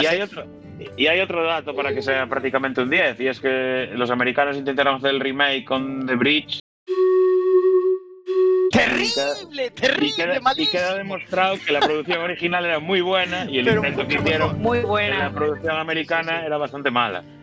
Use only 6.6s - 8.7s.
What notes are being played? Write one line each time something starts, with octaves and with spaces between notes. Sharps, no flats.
F#4
F#4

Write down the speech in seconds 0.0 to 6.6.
y hay otro, y hay otro dato para que sea prácticamente un 10, y es que los americanos intentaron hacer el remake con The Bridge.